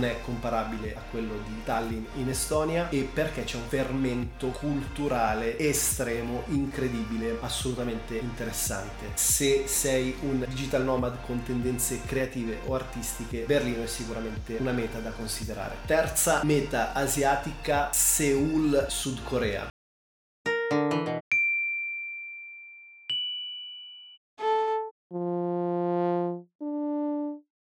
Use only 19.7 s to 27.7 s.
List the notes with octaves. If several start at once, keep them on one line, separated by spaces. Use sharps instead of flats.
A#4
D3
E3
B2
D7
F#7
A4
F3
D4